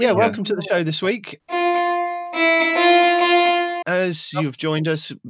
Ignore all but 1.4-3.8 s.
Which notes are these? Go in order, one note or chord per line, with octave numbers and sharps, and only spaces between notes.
F4
E4
F4
F4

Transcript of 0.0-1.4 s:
yeah, help me. welcome to the show this week.